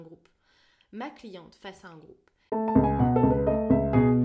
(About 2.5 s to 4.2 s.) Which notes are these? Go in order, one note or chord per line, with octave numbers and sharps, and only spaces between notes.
A3 A5
A5
C#2
G#5
B2 F#5
A4
C#2
B4
A3 D#5
C#2 E5
B2 G#4